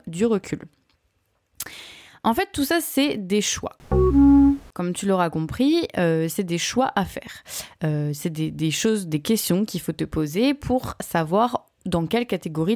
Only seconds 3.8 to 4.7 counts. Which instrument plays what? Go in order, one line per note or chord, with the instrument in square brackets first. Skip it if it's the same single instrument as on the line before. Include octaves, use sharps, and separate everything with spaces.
[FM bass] C2 [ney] F#4
[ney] C#4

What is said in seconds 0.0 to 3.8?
du recul. En fait, tout ça, c'est des choix.